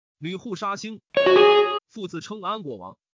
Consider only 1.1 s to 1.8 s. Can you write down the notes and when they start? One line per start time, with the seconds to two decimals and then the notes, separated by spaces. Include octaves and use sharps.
1.17 C#5
1.26 F#4
1.36 G#4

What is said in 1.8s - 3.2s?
父自称安国王，